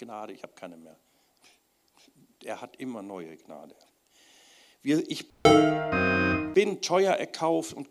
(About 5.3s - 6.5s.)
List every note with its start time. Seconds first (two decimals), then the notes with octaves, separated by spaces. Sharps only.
5.45 D#3 A4 E5 F5
5.92 F#2 C4 D#6